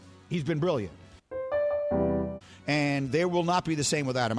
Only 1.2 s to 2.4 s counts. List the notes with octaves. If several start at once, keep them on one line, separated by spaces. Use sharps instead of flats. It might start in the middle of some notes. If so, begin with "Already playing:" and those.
C5
D5
D5
E2 C3 E3 G3